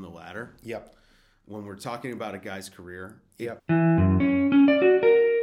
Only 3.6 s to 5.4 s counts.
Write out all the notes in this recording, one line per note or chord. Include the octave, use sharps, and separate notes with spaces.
E3
F#2
C#4
C#4
D5
F#4
A#4